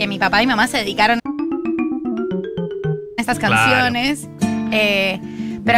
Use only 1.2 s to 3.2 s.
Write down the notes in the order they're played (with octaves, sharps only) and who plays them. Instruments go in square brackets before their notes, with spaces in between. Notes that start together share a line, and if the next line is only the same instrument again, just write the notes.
[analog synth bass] C#4 [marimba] D4
[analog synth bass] D4 [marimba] E4
[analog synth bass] C#4 [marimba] F4
[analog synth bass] A#3 [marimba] E4
[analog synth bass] B3 [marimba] D#4
[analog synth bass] C4
[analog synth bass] B3 [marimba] F4
[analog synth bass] A3
[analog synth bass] A#3 [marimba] F#4
[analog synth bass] F#3 [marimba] G4
[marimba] A4
[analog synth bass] F3 [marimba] G#4
[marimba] G4
[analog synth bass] D#3 [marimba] G#4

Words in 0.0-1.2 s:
que mi papá y mamá se dedicaron